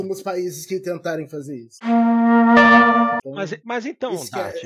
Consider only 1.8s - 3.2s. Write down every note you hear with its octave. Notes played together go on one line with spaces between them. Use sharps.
A#3
D5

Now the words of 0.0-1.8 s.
Nos, nos, países que tentarem fazer isso.